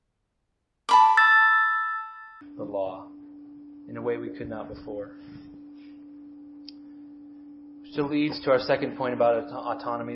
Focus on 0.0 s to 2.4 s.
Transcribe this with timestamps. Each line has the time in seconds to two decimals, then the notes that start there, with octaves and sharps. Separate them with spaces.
0.89 A5 B5 D6
1.17 E6 A6